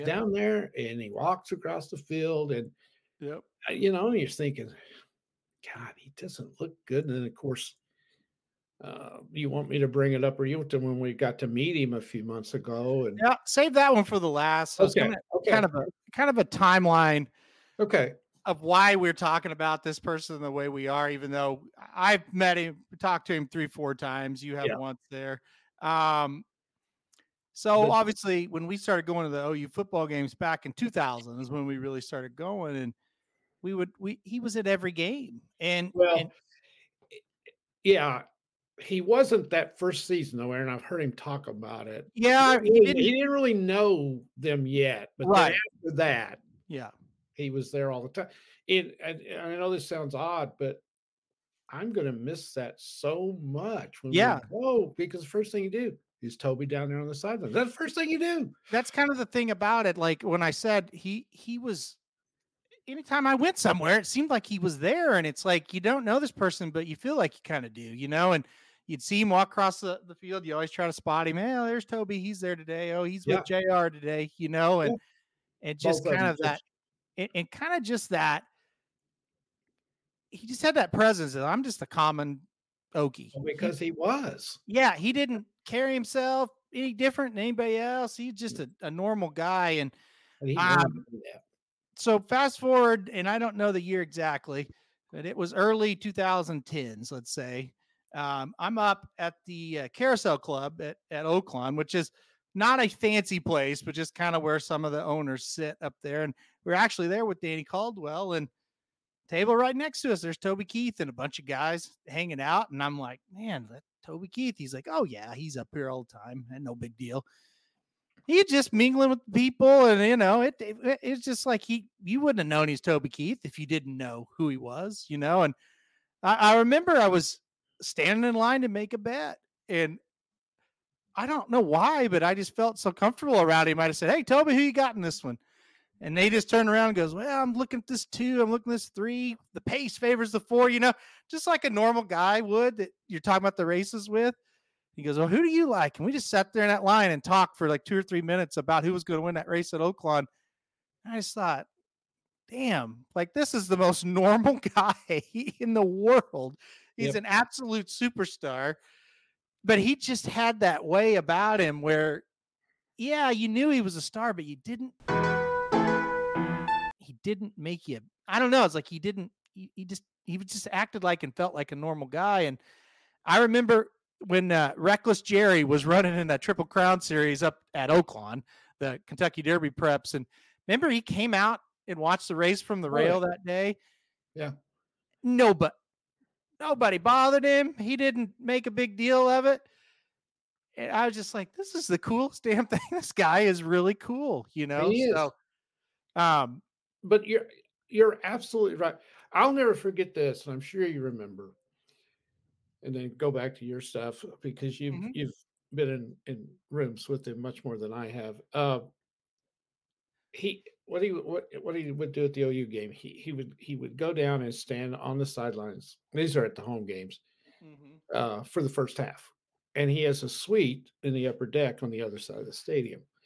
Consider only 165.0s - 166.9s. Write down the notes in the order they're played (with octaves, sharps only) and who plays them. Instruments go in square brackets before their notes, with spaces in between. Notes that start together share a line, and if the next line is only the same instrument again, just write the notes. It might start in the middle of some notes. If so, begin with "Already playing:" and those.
[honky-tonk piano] E2 B2 G#3 [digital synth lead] B4
[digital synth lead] B4
[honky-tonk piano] E3 A3 C4 E4 G#4 [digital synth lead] A4
[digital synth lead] B4
[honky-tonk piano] F2 E3 B3
[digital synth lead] A5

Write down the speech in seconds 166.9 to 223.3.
he didn't make you, I don't know. It's like he didn't, he, he just, he just acted like and felt like a normal guy. And I remember when uh, Reckless Jerry was running in that Triple Crown series up at Oaklawn, the Kentucky Derby preps, and remember he came out and watched the race from the rail that day. Yeah. No, but nobody bothered him. He didn't make a big deal of it. And I was just like, this is the coolest damn thing. This guy is really cool, you know. He is. So, um, But you're you're absolutely right. I'll never forget this, and I'm sure you remember. And then go back to your stuff because you've Mhm. you've been in, in rooms with him much more than I have. Uh, he what he what what he would do at the OU game. He he would he would go down and stand on the sidelines. These are at the home games uh, for the first half, and he has a suite in the upper deck on the other side of the stadium.